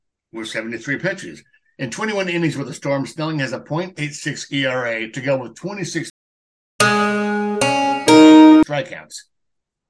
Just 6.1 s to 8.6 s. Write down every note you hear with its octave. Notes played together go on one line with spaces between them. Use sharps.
G#3
C#4
D#4 A#4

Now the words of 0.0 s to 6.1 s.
were 73 pitches. In 21 innings with the Storm, Snelling has a 0.86 ERA to go with 26